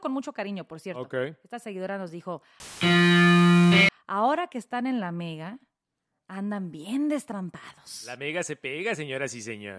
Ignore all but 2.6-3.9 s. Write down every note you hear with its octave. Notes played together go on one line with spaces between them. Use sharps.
F3
G3